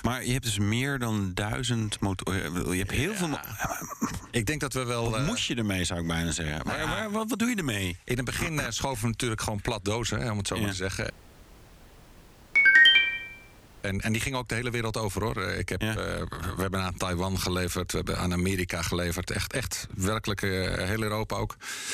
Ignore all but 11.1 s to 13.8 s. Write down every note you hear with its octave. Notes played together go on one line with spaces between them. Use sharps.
C#7
G6
A#6
G7
D7